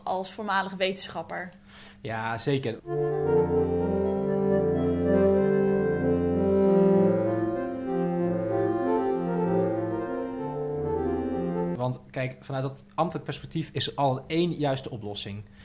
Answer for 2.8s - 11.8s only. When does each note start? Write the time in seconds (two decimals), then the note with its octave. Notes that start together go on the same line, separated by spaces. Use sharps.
2.86 D3 F4
2.98 F4
3.09 G4
3.17 F2
3.26 A#4
3.33 A4
3.49 C4 A4
3.57 G4
3.80 G3 A#4
4.04 E5
4.11 D3
4.27 D5
4.42 F2
4.51 D5
4.74 C4 E5
5.05 G3 D5
5.13 C5
5.21 D5
5.36 D3 C5
5.67 F2
5.99 C4
6.31 G3
6.62 F3
6.92 A2
7.25 F4
7.55 C4 C5
7.86 F3 G4
8.18 A2 F4
8.49 F4 G4
8.80 C4
8.86 A4
8.96 G4
9.12 F3
9.26 A#4
9.35 A4
9.43 A2 G4
9.75 F4
9.90 A#4
9.98 C5
10.06 C4 A#4
10.37 D3 A4
10.69 E2
10.84 A4
10.94 G4
10.99 C4 F4
11.14 G4
11.30 F3 G4
11.54 A4